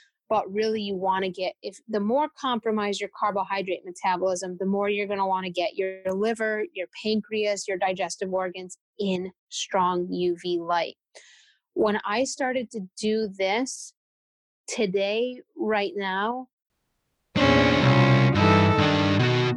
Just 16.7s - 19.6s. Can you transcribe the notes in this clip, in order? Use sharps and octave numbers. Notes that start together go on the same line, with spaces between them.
E2 A#2 C#4 D4 C5
C2 B2 C#4 F4
G2 E3 D#4 A4
G2 D#3 D4
B2 F#4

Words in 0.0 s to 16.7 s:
But really, you want to get, if the more compromised your carbohydrate metabolism, the more you're going to want to get your liver, your pancreas, your digestive organs in strong UV light. When I started to do this today, right now,